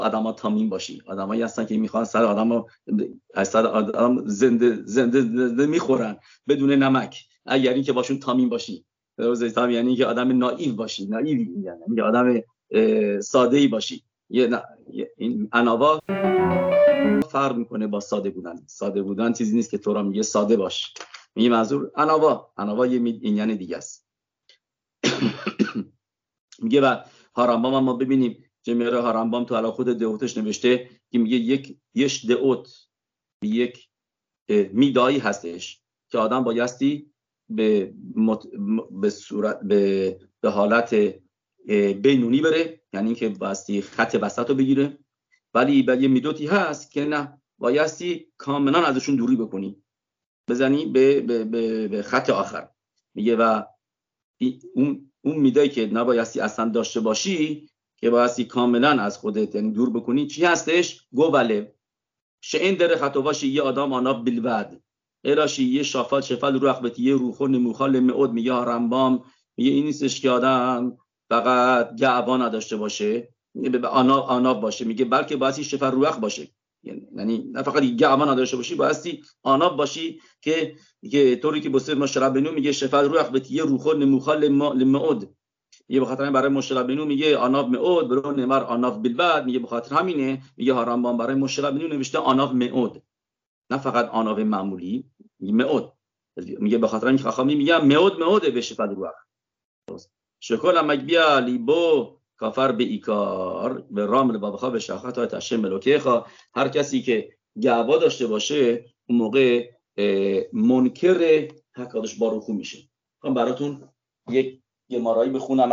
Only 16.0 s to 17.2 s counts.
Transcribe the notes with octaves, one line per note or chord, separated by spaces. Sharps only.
G3
F#4
F2
C#5
D5
C#4
G#3